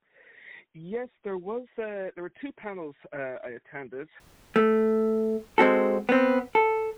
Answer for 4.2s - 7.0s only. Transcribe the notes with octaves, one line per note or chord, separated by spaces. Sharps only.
A3
G#3 C4 F#4 A4
B3 C4
A4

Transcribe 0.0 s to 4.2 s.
Yes, there was. Uh, there were two panels uh, I attended.